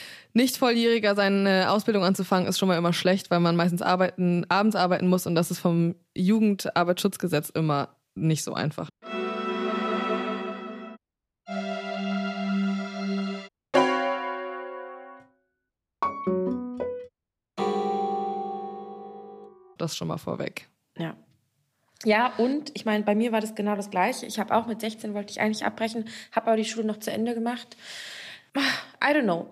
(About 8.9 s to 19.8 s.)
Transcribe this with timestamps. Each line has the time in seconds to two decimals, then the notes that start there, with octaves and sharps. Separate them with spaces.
9.06 G3 A3 B3 F#4 E5
11.45 G3 E5 F5 F6
13.74 C4 F#4 C#5 F5 G5 B5
16.02 C#6
16.27 F#3
16.47 B3
16.80 B4
17.58 G#2 D#3 G3 F#4 G4 B5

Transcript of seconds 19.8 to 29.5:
Das schon mal vorweg. Ja. Ja, und ich meine, bei mir war das genau das Gleiche. Ich habe auch mit 16 wollte ich eigentlich abbrechen, habe aber die Schule noch zu Ende gemacht. I don't know.